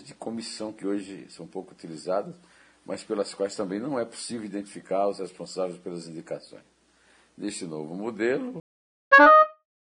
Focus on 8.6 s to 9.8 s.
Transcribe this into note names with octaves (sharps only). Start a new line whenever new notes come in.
C#5
D4
D#5